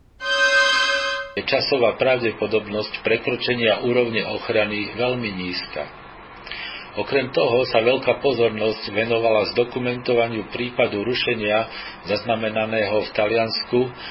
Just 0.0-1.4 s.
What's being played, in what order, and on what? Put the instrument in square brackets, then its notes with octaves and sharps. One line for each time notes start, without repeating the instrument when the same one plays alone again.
[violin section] C#5 C6 D#6 E6 G6 G#6